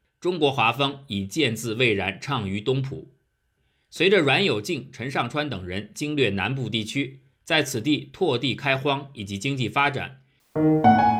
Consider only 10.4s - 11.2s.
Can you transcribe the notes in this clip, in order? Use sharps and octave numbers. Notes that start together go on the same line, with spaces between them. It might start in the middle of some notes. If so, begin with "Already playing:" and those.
D#3
A2 F#5
G#5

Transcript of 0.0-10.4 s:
中国华风以剑字蔚然畅于东浦。随着阮有敬、陈上川等人经略南部地区，在此地拓地开荒以及经济发展，